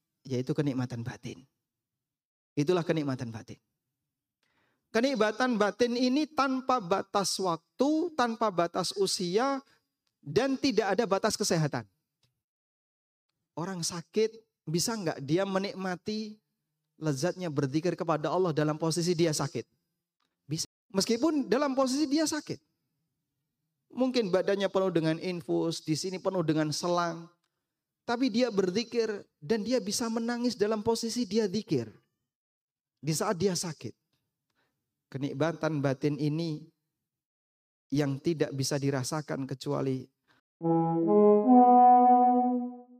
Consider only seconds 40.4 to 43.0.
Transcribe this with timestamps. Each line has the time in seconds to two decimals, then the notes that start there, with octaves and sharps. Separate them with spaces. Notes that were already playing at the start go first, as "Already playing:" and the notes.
40.62 E3
41.04 G#3
41.46 B3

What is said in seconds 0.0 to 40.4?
yaitu kenikmatan batin. Itulah kenikmatan batin. Kenikmatan batin ini tanpa batas waktu, tanpa batas usia, dan tidak ada batas kesehatan. Orang sakit bisa nggak dia menikmati lezatnya berzikir kepada Allah dalam posisi dia sakit? Bisa. Meskipun dalam posisi dia sakit. Mungkin badannya penuh dengan infus, di sini penuh dengan selang. Tapi dia berzikir dan dia bisa menangis dalam posisi dia zikir. Di saat dia sakit. Kenikmatan batin ini yang tidak bisa dirasakan kecuali